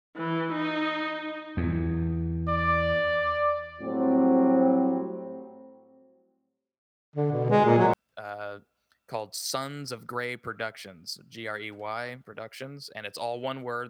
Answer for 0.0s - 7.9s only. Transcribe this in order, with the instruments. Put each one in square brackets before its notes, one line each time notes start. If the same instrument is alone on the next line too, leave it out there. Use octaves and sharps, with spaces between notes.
[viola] E3
D#4
[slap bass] E2
[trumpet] D5
[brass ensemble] A2 F#3 G3 C4
[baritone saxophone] D3
B2
G#3
A#2
F#3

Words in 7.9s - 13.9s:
uh, called Sons of Grey Productions, G R E Y Productions, and it's all one word.